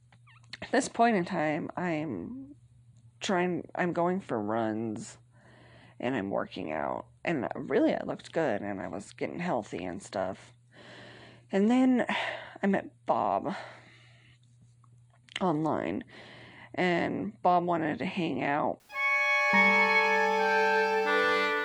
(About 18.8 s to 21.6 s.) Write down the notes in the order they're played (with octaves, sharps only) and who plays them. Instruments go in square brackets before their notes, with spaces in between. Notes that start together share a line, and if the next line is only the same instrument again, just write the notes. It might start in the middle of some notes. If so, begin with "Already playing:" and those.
[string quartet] D5 G#5 [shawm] C#6
[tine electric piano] G3 A#5 A#6 [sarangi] A4
[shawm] G5
[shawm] D4 [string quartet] B4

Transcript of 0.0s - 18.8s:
At this point in time, I'm trying, I'm going for runs and I'm working out. And really, I looked good and I was getting healthy and stuff. And then I met Bob online and Bob wanted to hang out,